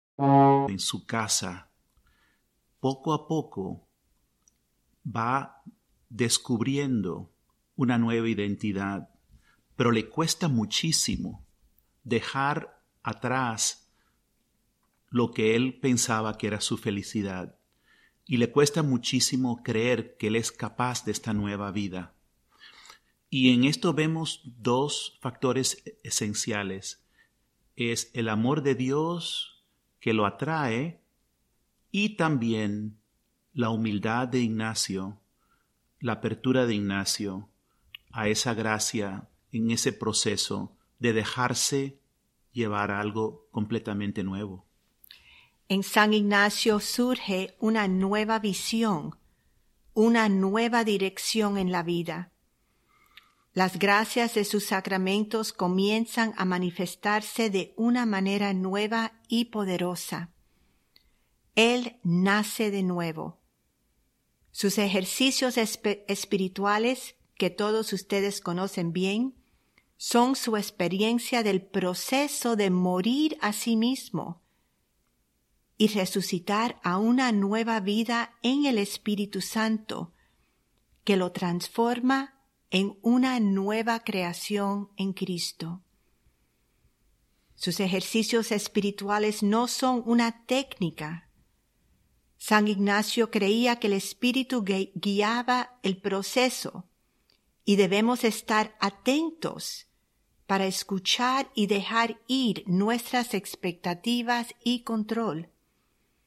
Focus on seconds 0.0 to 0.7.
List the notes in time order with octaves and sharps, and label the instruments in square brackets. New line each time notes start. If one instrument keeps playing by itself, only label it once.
[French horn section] C#3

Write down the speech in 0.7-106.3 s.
en su casa, poco a poco va descubriendo una nueva identidad, pero le cuesta muchísimo dejar atrás lo que él pensaba que era su felicidad y le cuesta muchísimo creer que Él es capaz de esta nueva vida. Y en esto vemos dos factores esenciales. Es el amor de Dios que lo atrae y también la humildad de Ignacio, la apertura de Ignacio a esa gracia en ese proceso de dejarse llevar a algo completamente nuevo. En San Ignacio surge una nueva visión, una nueva dirección en la vida. Las gracias de sus sacramentos comienzan a manifestarse de una manera nueva y poderosa. Él nace de nuevo. Sus ejercicios espirituales, que todos ustedes conocen bien, son su experiencia del proceso de morir a sí mismo y resucitar a una nueva vida en el Espíritu Santo, que lo transforma en una nueva creación en Cristo. Sus ejercicios espirituales no son una técnica. San Ignacio creía que el Espíritu guiaba el proceso y debemos estar atentos para escuchar y dejar ir nuestras expectativas y control